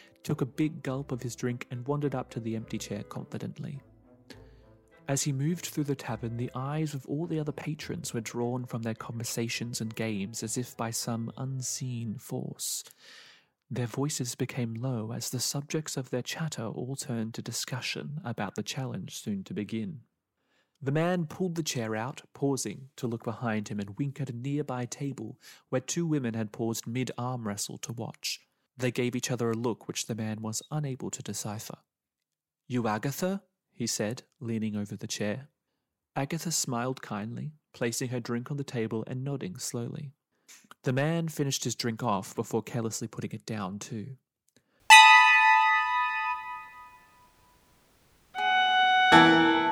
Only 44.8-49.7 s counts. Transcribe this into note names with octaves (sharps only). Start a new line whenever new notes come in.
A5 B5 D#6
G#4 F#5
E3 A#4 A5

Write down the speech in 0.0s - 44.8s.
took a big gulp of his drink and wandered up to the empty chair confidently. As he moved through the tavern, the eyes of all the other patrons were drawn from their conversations and games as if by some unseen force. Their voices became low as the subjects of their chatter all turned to discussion about the challenge soon to begin. The man pulled the chair out, pausing to look behind him and wink at a nearby table where two women had paused mid arm wrestle to watch. They gave each other a look which the man was unable to decipher. You Agatha? He said, leaning over the chair. Agatha smiled kindly, placing her drink on the table and nodding slowly. The man finished his drink off before carelessly putting it down, too.